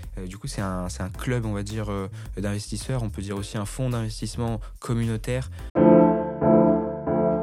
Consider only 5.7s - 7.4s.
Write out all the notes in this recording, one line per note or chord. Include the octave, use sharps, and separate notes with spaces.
D2 D3 F3 A3 E4
D2 D3 F3 A3 E4
D2 D3 F3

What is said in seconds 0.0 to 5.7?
du coup c'est un, un, club on va dire d'investisseurs, on peut dire aussi un fonds d'investissement communautaire